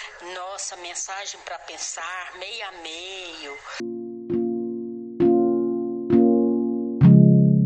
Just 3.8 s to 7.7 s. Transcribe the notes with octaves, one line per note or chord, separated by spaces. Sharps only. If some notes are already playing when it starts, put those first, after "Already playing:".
Already playing: A#3 C#4 F4
A#3 C#4 F4
A#3 C#4 F4
A#3 C#4 F4
C#3 F3 G#3